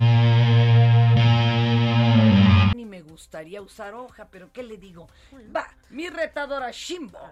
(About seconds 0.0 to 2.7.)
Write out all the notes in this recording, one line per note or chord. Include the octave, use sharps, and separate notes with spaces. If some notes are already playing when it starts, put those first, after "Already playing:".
Already playing: A#2
A#2
A2
G2
F#2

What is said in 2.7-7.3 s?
ni me gustaría usar hoja, pero ¿qué le digo? Va, mi retadora Shimbo.